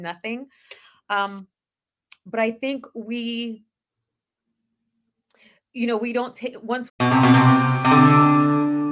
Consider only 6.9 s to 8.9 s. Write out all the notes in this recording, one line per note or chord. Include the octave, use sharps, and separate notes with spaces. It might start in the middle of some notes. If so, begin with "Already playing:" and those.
B2
C3
B2
C3
C3
D3